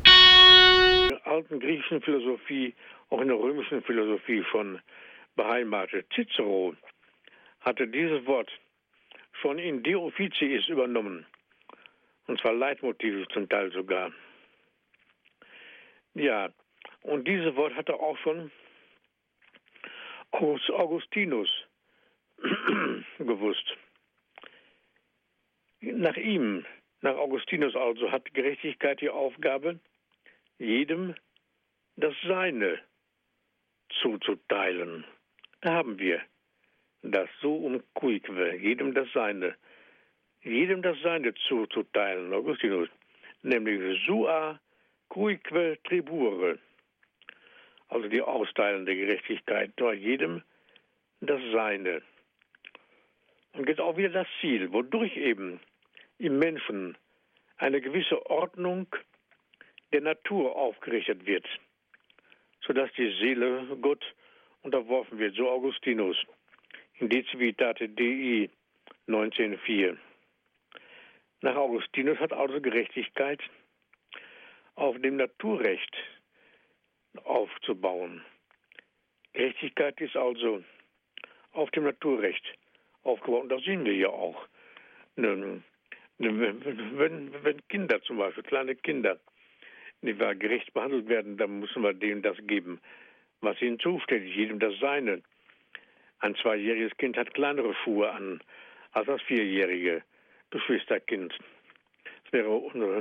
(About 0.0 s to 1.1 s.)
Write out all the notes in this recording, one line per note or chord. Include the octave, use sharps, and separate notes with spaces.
F#4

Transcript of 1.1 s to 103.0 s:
alten griechischen Philosophie, auch in der römischen Philosophie schon beheimatet. Cicero hatte dieses Wort schon in De Officiis übernommen. Und zwar Leitmotive zum Teil sogar. Ja, und dieses Wort hatte auch schon Augustinus gewusst. Nach ihm, nach Augustinus also, hat Gerechtigkeit die Aufgabe, jedem das Seine zuzuteilen. Da haben wir das so um cuique, jedem das Seine, jedem das Seine zuzuteilen, Augustinus, nämlich sua cuique tribure, also die austeilende Gerechtigkeit, nur jedem das Seine. Und jetzt auch wieder das Ziel, wodurch eben im Menschen eine gewisse Ordnung der Natur aufgerichtet wird, sodass die Seele Gott unterworfen wird, so Augustinus in De Civitate Dei 19.4. Nach Augustinus hat also Gerechtigkeit auf dem Naturrecht aufzubauen. Gerechtigkeit ist also auf dem Naturrecht aufgebaut. Und das sehen wir ja auch. Wenn, wenn Kinder zum Beispiel, kleine Kinder, die wir gerecht behandelt werden, dann müssen wir denen das geben, was ihnen zusteht, jedem das Seine. Ein zweijähriges Kind hat kleinere Schuhe an als das vierjährige. Geschwisterkind. Es wäre